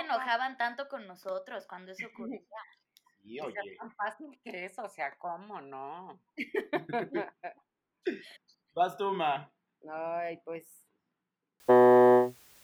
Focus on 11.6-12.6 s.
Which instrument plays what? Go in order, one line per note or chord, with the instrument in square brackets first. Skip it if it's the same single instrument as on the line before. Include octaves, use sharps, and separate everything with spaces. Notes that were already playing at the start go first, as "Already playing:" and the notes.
[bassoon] B2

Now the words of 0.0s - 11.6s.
enojaban tanto con nosotros cuando eso ocurría. Sí, O sea, oye. tan fácil que es, o sea, ¿cómo no? Vas tú, ma. Ay, pues.